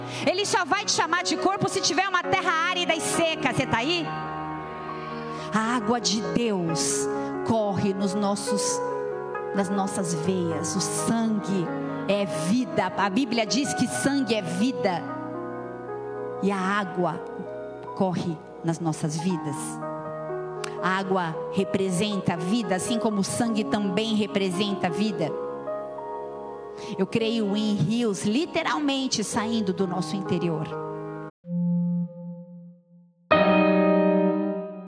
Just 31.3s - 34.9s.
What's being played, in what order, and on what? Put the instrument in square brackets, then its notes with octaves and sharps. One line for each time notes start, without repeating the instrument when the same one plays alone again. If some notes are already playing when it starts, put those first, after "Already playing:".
[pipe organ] F3
[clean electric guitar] F#3 G3 D#4 D#5